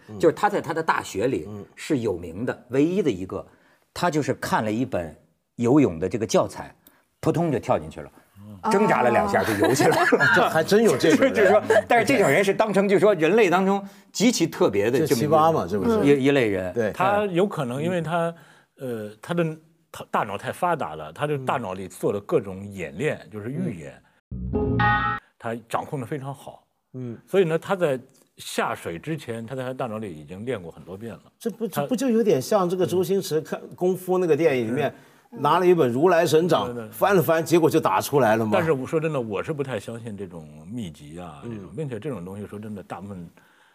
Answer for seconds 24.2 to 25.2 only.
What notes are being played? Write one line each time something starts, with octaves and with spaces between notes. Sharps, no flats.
B1
F2 A3 C4 G#4
A#1 A#2
G#5 C#6 D#6 F#6 G#6 A#6
E6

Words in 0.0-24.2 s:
就是他在他的大学里是有名的，唯一的一个，他就是看了一本游泳的这个教材，扑通就跳进去了。挣扎了两下就游起来了，这还真有这种人， 就是说，但是这种人是当成就是说人类当中极其特别的这这么一七八嘛，是不是？一一类人。对，他有可能因为他，呃，他的他大脑太发达了，他的大脑里做了各种演练，就是预演，